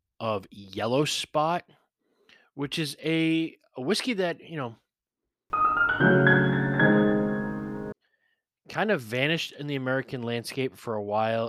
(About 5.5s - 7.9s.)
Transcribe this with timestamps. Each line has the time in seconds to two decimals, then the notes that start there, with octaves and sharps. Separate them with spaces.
5.53 D#6
5.65 E6
5.77 F6
5.89 F#6
6.00 C#3 F#3 A3 C#4 G6
6.27 G#6
6.53 A6
6.74 A6
6.80 D#3 G#3 C4 G#6